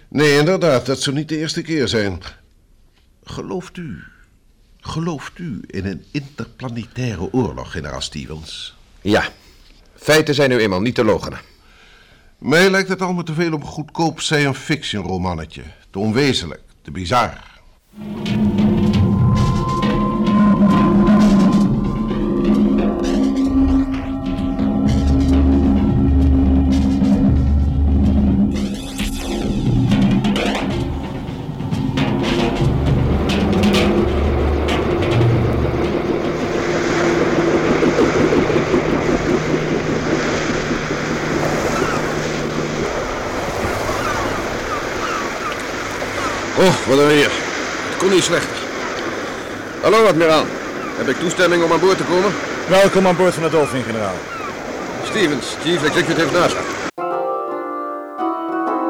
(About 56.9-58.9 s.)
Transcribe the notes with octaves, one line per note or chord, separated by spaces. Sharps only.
F3 F5 F#5 E6
G4 A#4 D5
D4 F4
E4 F#4 D#5 F#5
F#3 F#4
C4 D#4 E4 A4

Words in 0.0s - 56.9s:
Nee, inderdaad, dat zou niet de eerste keer zijn. Gelooft u, gelooft u in een interplanetaire oorlog, generaal Stevens? Ja, feiten zijn nu eenmaal niet te logenen. Mij lijkt het allemaal te veel op een goedkoop science fiction romannetje. Te onwezenlijk, te bizar. Oh, wat een weer. Het kon niet slechter. Hallo, admiraal. Heb ik toestemming om aan boord te komen? Welkom aan boord van de Dolphin, generaal. Stevens, Chief Executive NASA.